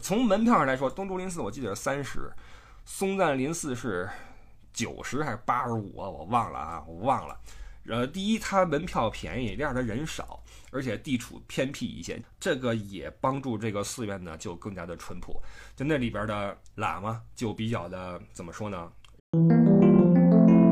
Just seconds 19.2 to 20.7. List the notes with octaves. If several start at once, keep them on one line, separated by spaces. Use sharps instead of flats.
E3
A#3
G3
F4
F3
C4
A3
E4